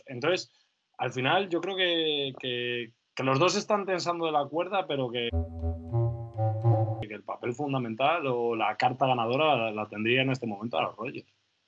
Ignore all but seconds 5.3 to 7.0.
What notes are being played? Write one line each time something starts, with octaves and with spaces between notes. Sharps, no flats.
E2
E2
A#2
A2
A#2
A2